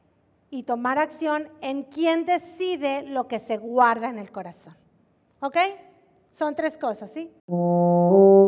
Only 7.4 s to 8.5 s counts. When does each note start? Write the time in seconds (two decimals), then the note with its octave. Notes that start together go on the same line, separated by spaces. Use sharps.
7.50 F3
8.11 G3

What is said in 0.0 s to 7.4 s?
y tomar acción en quién decide lo que se guarda en el corazón. ¿Ok? Son tres cosas, ¿sí?